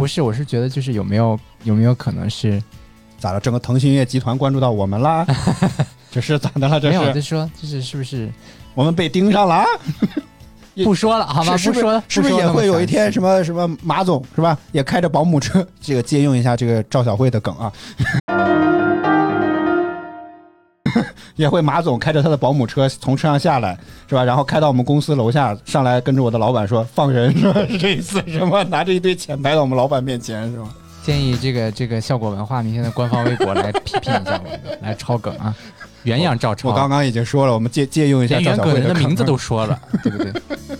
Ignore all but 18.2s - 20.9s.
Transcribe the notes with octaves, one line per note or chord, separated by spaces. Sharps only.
G2 F4
F4
D#4
D#3
F4
G#2 F4
D#3 D#4 G4
G#2 F4
D#4
F3 D#4
F4